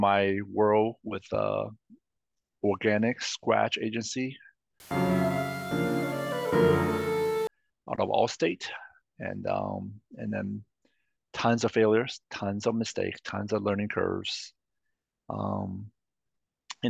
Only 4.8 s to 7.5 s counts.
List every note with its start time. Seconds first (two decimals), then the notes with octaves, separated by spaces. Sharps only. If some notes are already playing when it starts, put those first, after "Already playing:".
4.91 F2 C#3 F#3 F5
5.10 E5
5.24 E5
5.31 F5
5.71 C#3 F3 A#3 D4
6.03 C#5
6.12 D5
6.32 B4
6.45 A4
6.52 F#2 D3 F3 A3 A#4
6.73 A4
6.92 A4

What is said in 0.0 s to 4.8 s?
my world with uh, organic scratch agency